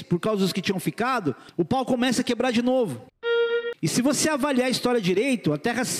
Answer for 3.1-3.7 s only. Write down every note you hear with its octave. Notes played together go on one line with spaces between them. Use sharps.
A#4